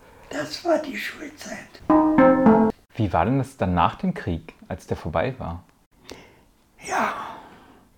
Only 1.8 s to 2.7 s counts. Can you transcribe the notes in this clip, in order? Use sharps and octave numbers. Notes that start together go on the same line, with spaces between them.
D#4
C4
A3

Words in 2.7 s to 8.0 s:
Wie war denn das dann nach dem Krieg, als der vorbei war? Ja,